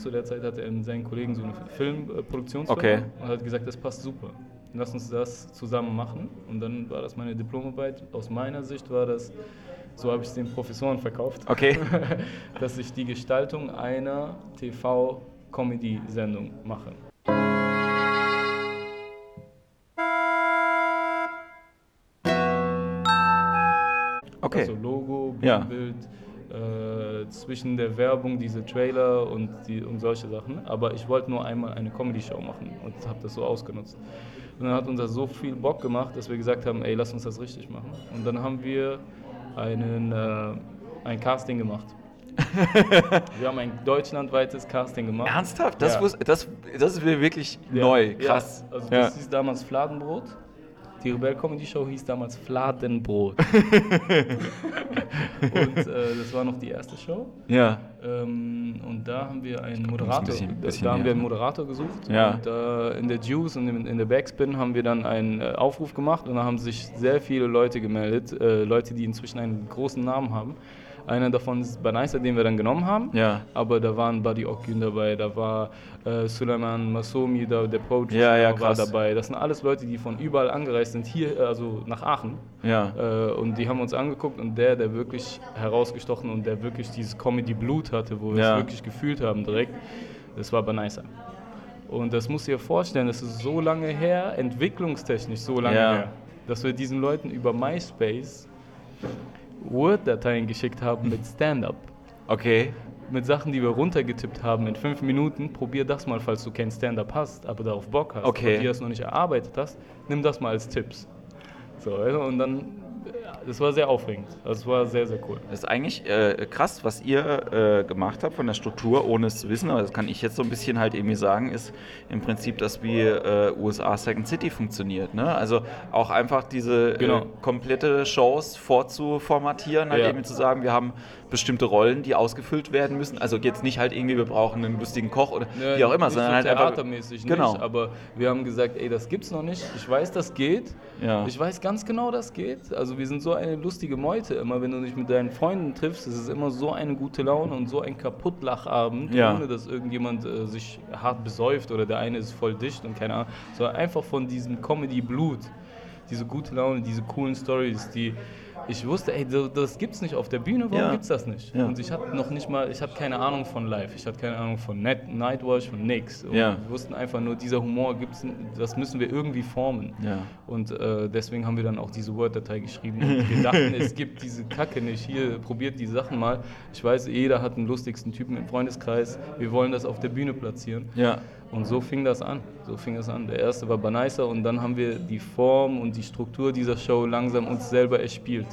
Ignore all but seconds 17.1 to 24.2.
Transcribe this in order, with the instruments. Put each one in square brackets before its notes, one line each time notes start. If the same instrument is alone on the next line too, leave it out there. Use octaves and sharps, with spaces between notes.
[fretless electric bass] G#2 C#3 [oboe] C#4 [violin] G#4 [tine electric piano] C5 E5 B5
[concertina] E4 F5
[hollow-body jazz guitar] F2 [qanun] B2 F#4 E5
[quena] A5 [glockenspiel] E6 G6
[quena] G#5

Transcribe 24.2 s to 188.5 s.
Okay. Also Logo, Ja. Bild, äh, zwischen der Werbung diese Trailer und, die, und solche Sachen. Aber ich wollte nur einmal eine Comedy-Show machen und habe das so ausgenutzt. Und dann hat uns das so viel Bock gemacht, dass wir gesagt haben, ey, lass uns das richtig machen. Und dann haben wir einen, äh, ein Casting gemacht. Wir haben ein deutschlandweites Casting gemacht. Ernsthaft? Das, Ja. wus- das, das ist mir wirklich Ja, neu. Krass. Ja, also Ja. das hieß damals Fladenbrot. Die Rebell Comedy Show hieß damals Fladenbrot. und äh, das war noch die erste Show. Ja. Ähm, und da haben wir einen muss ein Moderator, bisschen- bisschen da haben wir einen ne? Moderator gesucht. Ja. Und äh, in der Juice und in, in der Backspin haben wir dann einen äh, Aufruf gemacht und da haben sich sehr viele Leute gemeldet, äh, Leute, die inzwischen einen großen Namen haben. Einer davon ist Banaisa, den wir dann genommen haben. Ja. Aber da waren Buddy Okün dabei, da war äh, Suleiman Masomi, da, der Poetry Ja, ja, war dabei. Das sind alles Leute, die von überall angereist sind, hier, also nach Aachen. Ja. Äh, und die haben uns angeguckt und der, der wirklich herausgestochen und der wirklich dieses Comedy-Blut hatte, wo wir es wirklich gefühlt haben direkt, das war Banaisa. Und das musst du dir vorstellen, das ist so lange her, entwicklungstechnisch so lange her, dass wir diesen Leuten über MySpace Word-Dateien geschickt haben mit Stand-Up. Okay. Mit Sachen, die wir runtergetippt haben in fünf Minuten. Probier das mal, falls du kein Stand-Up hast, aber darauf Bock hast. Okay. Und dir das noch nicht erarbeitet hast, nimm das mal als Tipps. So, du, und dann, das war sehr aufregend. Es war sehr, sehr cool. Das ist eigentlich äh, krass, was ihr äh, gemacht habt von der Struktur, ohne es zu wissen, aber das kann ich jetzt so ein bisschen halt irgendwie sagen, ist im Prinzip, dass wie äh, USA Second City funktioniert. Ne? Also auch einfach diese Genau. äh, komplette Shows vorzuformatieren, halt Ja. eben zu sagen, wir haben bestimmte Rollen, die ausgefüllt werden müssen. Also jetzt nicht halt irgendwie, wir brauchen einen lustigen Koch oder Ja, wie auch immer, sondern so halt einfach. theatermäßig Genau. nicht, aber wir haben gesagt, ey, das gibt's noch nicht. Ich weiß, das geht. Ja. Ich weiß ganz genau, das geht. Also wir sind so eine lustige Meute immer, wenn du dich mit deinen Freunden triffst, es ist immer so eine gute Laune und so ein Kaputtlachabend, Ja. ohne dass irgendjemand äh, sich hart besäuft oder der eine ist voll dicht und keine Ahnung, sondern einfach von diesem Comedy-Blut, diese gute Laune, diese coolen Stories, die ich wusste, ey, das, das gibt's nicht auf der Bühne, warum Ja. gibt's das nicht? Ja. Und ich hatte noch nicht mal, ich hatte keine Ahnung von Live, ich hatte keine Ahnung von Net, Nightwatch, von nix. Und Ja. Wir wussten einfach nur, dieser Humor gibt's, das müssen wir irgendwie formen. Ja. Und äh, deswegen haben wir dann auch diese Word-Datei geschrieben und wir dachten, es gibt diese Kacke nicht. Hier, probiert die Sachen mal. Ich weiß, jeder hat den lustigsten Typen im Freundeskreis. Wir wollen das auf der Bühne platzieren. Ja. Und so fing das an. So fing das an. Der erste war Banaisa und dann haben wir die Form und die Struktur dieser Show langsam uns selber erspielt.